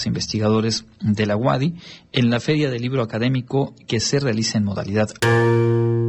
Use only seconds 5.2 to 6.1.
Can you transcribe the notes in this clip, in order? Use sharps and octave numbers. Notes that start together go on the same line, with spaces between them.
A#2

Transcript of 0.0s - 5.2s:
e investigadores de la UADI en la Feria del Libro Académico que se realiza en modalidad